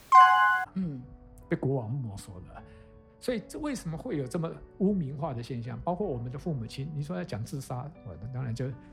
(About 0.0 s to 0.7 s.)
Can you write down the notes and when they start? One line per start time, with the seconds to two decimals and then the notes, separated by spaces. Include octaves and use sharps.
0.12 C6
0.15 F#5
0.18 F#6
0.20 G#5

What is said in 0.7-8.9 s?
嗯。被国王没收了，所以这为什么会有这么污名化的现象？包括我们的父母亲，你说要讲自杀，我当然就